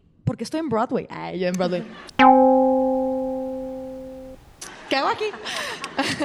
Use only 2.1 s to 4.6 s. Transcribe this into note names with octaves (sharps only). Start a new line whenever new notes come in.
C4 G5 G#5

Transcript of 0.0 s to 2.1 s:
¿por qué estoy en Broadway? Ay, yo en Broadway.